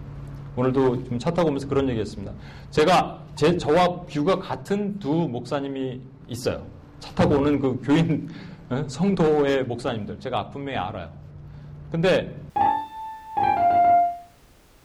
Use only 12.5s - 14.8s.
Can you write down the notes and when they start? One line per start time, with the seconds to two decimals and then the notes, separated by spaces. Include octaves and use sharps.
12.56 G#5
12.61 A5
13.37 G#5
13.43 G5
13.57 F5
13.70 F5
13.84 F5